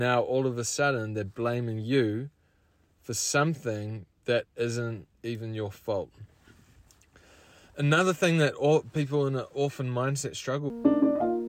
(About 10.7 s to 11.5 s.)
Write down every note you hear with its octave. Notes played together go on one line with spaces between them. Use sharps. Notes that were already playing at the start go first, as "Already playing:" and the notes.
Already playing: A#3
D4 D#4 D5
D4 D5
D#5
A#3 F4 F5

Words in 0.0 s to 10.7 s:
now all of a sudden they're blaming you for something that isn't even your fault. Another thing that all people in an orphan mindset struggle